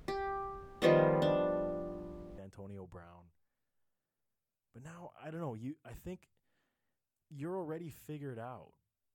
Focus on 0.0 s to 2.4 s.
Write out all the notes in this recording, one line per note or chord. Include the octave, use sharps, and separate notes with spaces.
G4
D#3 F3 G3 B3
D4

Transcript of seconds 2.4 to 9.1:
Antonio Brown. But now, I don't know, you I think you're already figured out